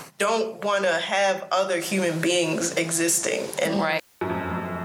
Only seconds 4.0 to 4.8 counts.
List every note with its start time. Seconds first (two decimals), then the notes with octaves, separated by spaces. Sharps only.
4.21 F#2
4.30 F2
4.51 F2